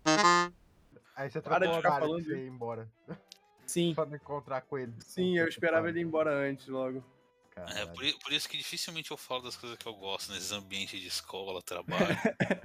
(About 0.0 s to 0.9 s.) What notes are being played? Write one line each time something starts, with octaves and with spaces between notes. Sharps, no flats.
D#3
G#3
F3